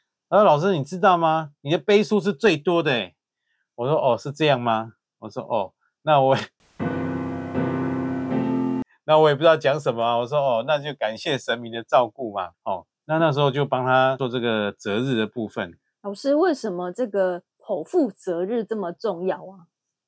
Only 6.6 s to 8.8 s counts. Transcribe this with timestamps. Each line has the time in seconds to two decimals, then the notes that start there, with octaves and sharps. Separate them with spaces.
6.79 G1 F2 C3 E3 A#3
7.54 G1 F2 C3 E3 A#3
8.29 C3 F3 A3 C4 G4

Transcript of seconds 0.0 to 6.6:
他说：“老师，你知道吗？你的杯数是最多的。”我说：“哦，是这样吗？”我说：“哦，那我